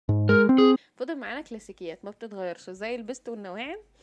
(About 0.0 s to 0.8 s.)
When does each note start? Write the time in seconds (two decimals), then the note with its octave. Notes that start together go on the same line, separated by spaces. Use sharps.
0.09 G#2
0.29 G#3 A#4
0.49 C4
0.58 G#4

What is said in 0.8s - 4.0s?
فضل معانا كلاسيكيات ما بتتغيرش زي البست والنواعم